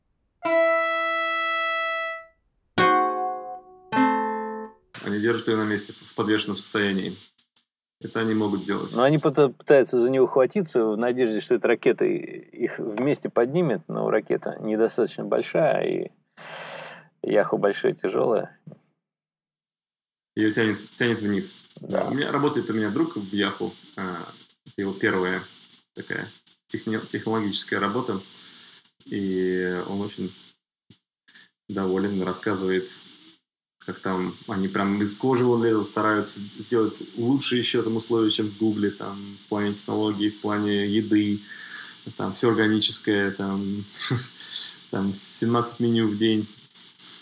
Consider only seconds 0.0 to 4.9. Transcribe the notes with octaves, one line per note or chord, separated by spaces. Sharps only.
E4 E5
F#4 G#4 C5 F#5
A3 C4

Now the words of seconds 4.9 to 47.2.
Они держат ее на месте в подвешенном состоянии. Это они могут делать. Но они пытаются за нее ухватиться в надежде, что эта ракета их вместе поднимет, но ракета недостаточно большая, и Яху большая, тяжелая. Ее тянет, тянет вниз. Да. У меня работает у меня друг в Яху. А, это его первая такая технологическая работа. И он очень доволен, рассказывает как там они прям из кожи вон лезут, стараются сделать лучше еще там условия, чем в Гугле, там, в плане технологий, в плане еды, там все органическое, там, там 17 меню в день.